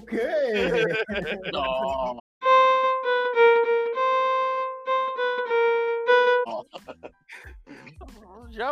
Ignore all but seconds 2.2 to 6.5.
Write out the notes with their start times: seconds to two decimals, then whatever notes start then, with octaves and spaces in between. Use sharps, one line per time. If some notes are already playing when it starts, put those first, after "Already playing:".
2.44 C5
3.04 B4
3.35 A#4
3.65 A#4
3.96 C5
4.87 C5
5.17 B4
5.47 A#4
6.08 B4